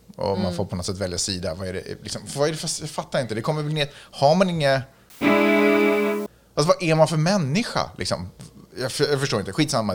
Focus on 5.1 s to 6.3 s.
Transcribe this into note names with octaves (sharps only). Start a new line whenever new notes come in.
G#3 D4 E4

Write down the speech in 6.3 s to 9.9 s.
alltså vad är man för människa? Liksom? Jag, jag förstår inte, skitsamma.